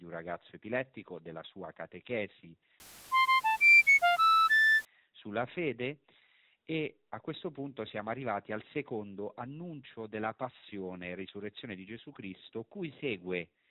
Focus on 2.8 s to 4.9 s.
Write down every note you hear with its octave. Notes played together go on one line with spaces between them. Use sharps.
C6
C6
A5
D7
C#7
F5
E6
A6